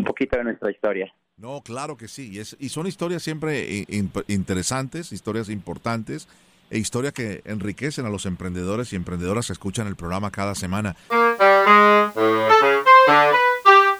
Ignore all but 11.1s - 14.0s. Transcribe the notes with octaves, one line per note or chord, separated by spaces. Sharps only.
A#3
G3
G#3
A2
A4
C#3
C5
D3
B4
G4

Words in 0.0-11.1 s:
poquito de nuestra historia. No, claro que sí. Y, es, y son historias siempre interesantes, historias importantes e historias que enriquecen a los emprendedores y emprendedoras que escuchan el programa cada semana.